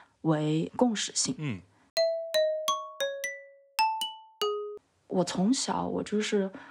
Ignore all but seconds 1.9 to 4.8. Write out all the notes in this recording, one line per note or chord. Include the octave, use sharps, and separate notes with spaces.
E5
D#5
C#6
C#5
B6
A5
F#7
G#4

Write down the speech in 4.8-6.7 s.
我从小我就是